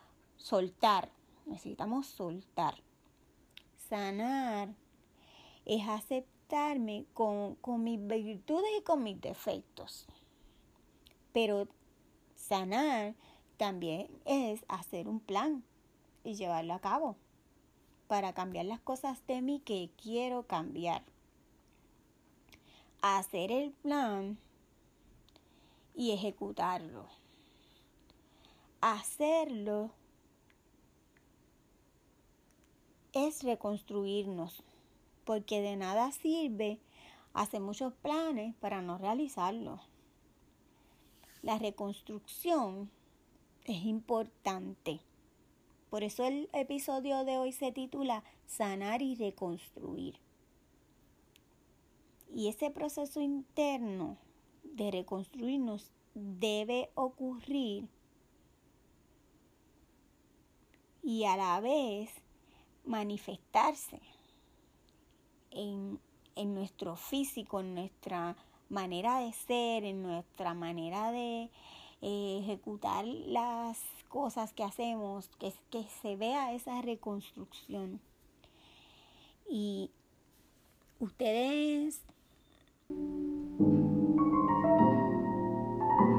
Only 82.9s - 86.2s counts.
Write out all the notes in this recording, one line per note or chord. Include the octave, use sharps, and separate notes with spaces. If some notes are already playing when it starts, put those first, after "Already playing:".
Already playing: F#3 D4
G2 D#3 G#3 B3 D4
C#6
C6
A#5
E5
A#2 G3 C4 A#5
A5
A#5
A#2 G3 B3 B5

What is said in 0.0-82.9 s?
soltar, necesitamos soltar. Sanar es aceptarme con, con mis virtudes y con mis defectos. Pero sanar también es hacer un plan y llevarlo a cabo para cambiar las cosas de mí que quiero cambiar. hacer el plan y ejecutarlo. Hacerlo es reconstruirnos, porque de nada sirve hacer muchos planes para no realizarlos. La reconstrucción es importante. Por eso el episodio de hoy se titula Sanar y reconstruir. Y ese proceso interno de reconstruirnos debe ocurrir y a la vez manifestarse en, en, nuestro físico, en nuestra manera de ser, en nuestra manera de eh, ejecutar las cosas que hacemos, que, se vea esa reconstrucción. Y ustedes